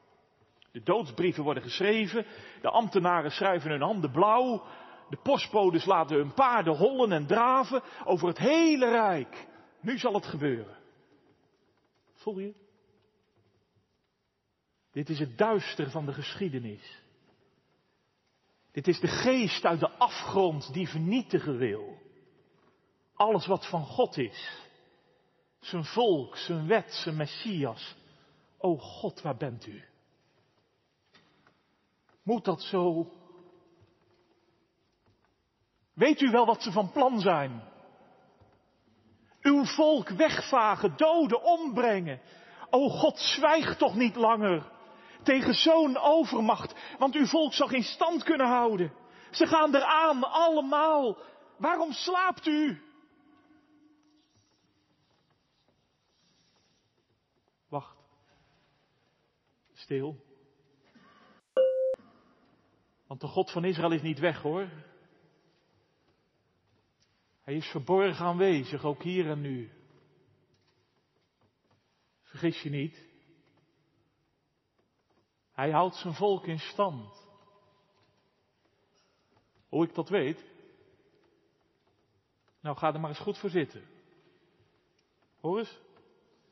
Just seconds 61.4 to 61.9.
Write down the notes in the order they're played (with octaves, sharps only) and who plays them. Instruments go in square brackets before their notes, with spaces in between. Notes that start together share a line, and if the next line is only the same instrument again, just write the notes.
[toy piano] C5